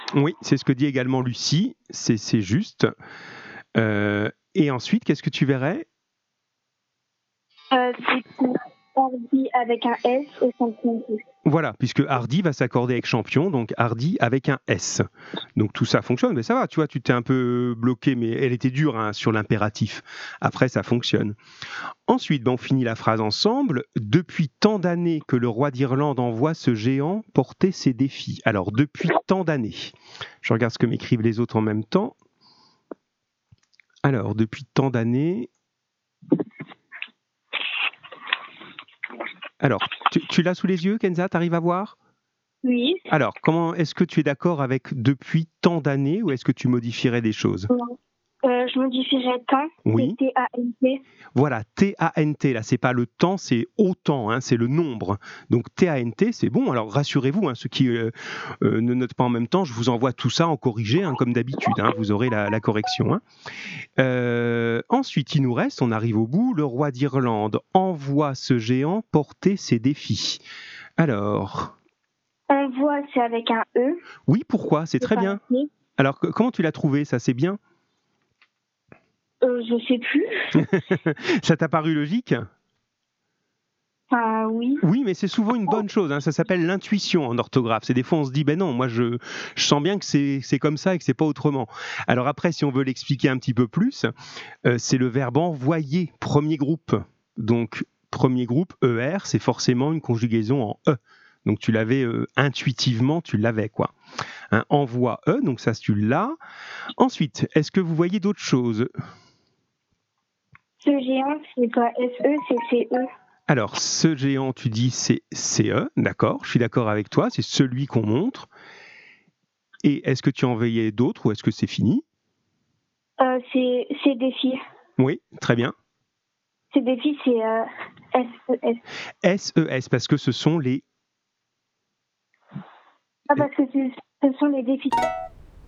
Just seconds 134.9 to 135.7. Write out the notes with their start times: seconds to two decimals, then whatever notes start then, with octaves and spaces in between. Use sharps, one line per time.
134.92 A#5
134.97 F#5
135.02 E5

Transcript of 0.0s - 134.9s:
Oui, c'est ce que dit également Lucie. C'est c'est juste. Euh, et ensuite, qu'est-ce que tu verrais? Euh, Hardy avec un S et champion. Voilà, puisque Hardy va s'accorder avec champion, donc Hardy avec un S. Donc tout ça fonctionne, mais ça va, tu vois, tu t'es un peu bloqué, mais elle était dure hein, sur l'impératif. Après, ça fonctionne. Ensuite, ben, on finit la phrase ensemble. Depuis tant d'années que le roi d'Irlande envoie ce géant porter ses défis. Alors, depuis tant d'années. Je regarde ce que m'écrivent les autres en même temps. Alors, depuis tant d'années. Alors, tu, tu l'as sous les yeux, Kenza T'arrives à voir? Oui. Alors, comment est-ce que tu es d'accord avec depuis tant d'années ou est-ce que tu modifierais des choses? Euh, je modifierais temps. Oui. T-A-N-T. Voilà, T-A-N-T, là, c'est pas le temps, c'est autant, hein, c'est le nombre. Donc T-A-N-T, c'est bon. Alors rassurez-vous, hein, ceux qui euh, euh, ne notent pas en même temps, je vous envoie tout ça en corrigé, hein, comme d'habitude. hein, vous aurez la, la correction. hein. Ensuite, il nous reste, on arrive au bout, le roi d'Irlande envoie ce géant porter ses défis. Alors, Envoie, c'est avec un E. oui, pourquoi? C'est très bien. Alors, comment tu l'as trouvé Ça, c'est bien? Euh, je sais plus. Ça t'a paru logique? Enfin, oui. Oui, mais c'est souvent une bonne chose. hein. Ça s'appelle l'intuition en orthographe. C'est des fois on se dit, ben non, moi je, je sens bien que c'est comme ça et que c'est pas autrement. Alors après, si on veut l'expliquer un petit peu plus, euh, c'est le verbe envoyer, premier groupe. Donc premier groupe ER, c'est forcément une conjugaison en E. Donc tu l'avais euh, intuitivement, tu l'avais quoi. Envoie E, donc ça tu l'as. Ensuite, est-ce que vous voyez d'autres choses? Ce géant, c'est pas S-E, c'est C-E. Alors, ce géant, tu dis c'est CE, d'accord, je suis d'accord avec toi, c'est celui qu'on montre. Et est-ce que tu en veillais d'autres ou est-ce que c'est fini? Euh, c'est défi. Oui, très bien. C'est défi, c'est euh, S-E-S. SES, parce que ce sont les. Ah, parce que c'est Ce sont les défis